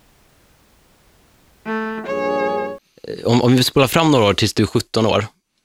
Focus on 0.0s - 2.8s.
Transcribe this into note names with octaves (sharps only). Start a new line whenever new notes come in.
A3
A#1 G2 G#4 C#5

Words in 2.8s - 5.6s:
om, om vi spolar fram några år tills du är 17 år,